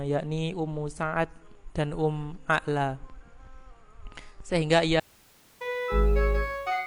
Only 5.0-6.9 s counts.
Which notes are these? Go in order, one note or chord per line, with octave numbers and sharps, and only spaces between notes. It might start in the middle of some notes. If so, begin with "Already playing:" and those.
B4
G#1 G#4 E6
C#5
C#5
F#5 D#6 C7